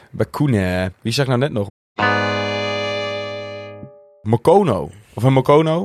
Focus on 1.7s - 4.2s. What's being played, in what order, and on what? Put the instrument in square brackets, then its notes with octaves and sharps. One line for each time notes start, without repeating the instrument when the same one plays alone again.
[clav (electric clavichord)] G#2 B3 [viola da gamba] G#4 D5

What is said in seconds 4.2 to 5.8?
Mokono. Of een Mokono.